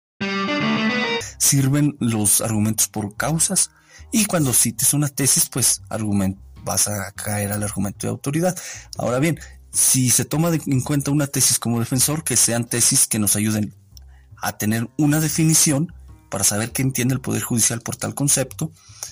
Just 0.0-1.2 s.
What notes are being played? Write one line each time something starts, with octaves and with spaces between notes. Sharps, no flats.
G3
D4
D3 A3
A3
B3
A#4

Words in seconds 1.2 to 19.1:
sirven los argumentos por causas. Y cuando cites una tesis, pues vas a caer al argumento de autoridad. Ahora bien, si se toma en cuenta una tesis como defensor, que sean tesis que nos ayuden a tener una definición para saber qué entiende el Poder Judicial por tal concepto,